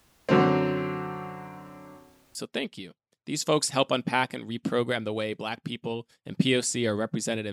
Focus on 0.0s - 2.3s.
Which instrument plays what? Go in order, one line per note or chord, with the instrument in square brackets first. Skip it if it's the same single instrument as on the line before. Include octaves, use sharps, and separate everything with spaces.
[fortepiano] F#2 D3 F#3 C4